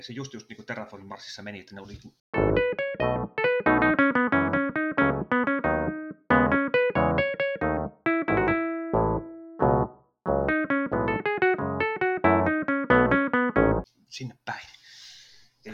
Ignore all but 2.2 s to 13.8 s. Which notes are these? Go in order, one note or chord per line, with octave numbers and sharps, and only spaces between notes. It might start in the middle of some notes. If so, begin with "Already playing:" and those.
G#1 F#2 E3 A3 A4
B4
C#5
B1 B2 A3 D#5
A4
B4
B1 B2 A3 D#4
D#4
C#4
B3
F#2 E3 G#3 C#4
C#4
D#4
C#2 C#3 F#3 A3 C#4
B3
C#4
D#2 D#3 F#3 B3 D#4
D#2 C#3 G#3 B3
C#4
B4
E2 C#3 E3 G#3 C#5
C#5
C#5
D#2 D#3 A3 D#4
E4
A1 G#2 D#3 G#3 E4
F#4
E4
A1 A2 E3 G#3
C#2 B2 F#3 A3
C#2 C#3 F#3
D#4
C#4
B1 A2 E3 G#3 B3
A4
G#4
F#4
F#2 C#3 G#3
A4
F#4
F#2 E3 A3 E4
D#4
C#4
B1 B2 A3 B3
C#4
B3
A1 G#2 D#3 A3 C#4